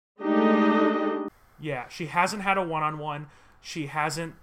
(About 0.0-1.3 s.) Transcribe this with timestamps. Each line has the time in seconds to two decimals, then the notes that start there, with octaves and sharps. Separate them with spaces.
0.22 G#3 A3 D4 D#4 G4 D#5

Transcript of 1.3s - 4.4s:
Yeah, she hasn't had a one on one. She hasn't.